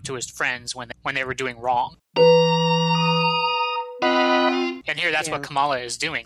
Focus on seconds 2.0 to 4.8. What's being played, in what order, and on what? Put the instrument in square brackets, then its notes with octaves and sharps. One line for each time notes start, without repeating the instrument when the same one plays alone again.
[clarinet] E3 [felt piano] B4 [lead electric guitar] A#5
[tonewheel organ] D#6
[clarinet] C4 [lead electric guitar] F4 [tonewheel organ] D#5 F#5 B5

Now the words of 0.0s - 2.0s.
to his friends when when they were doing wrong.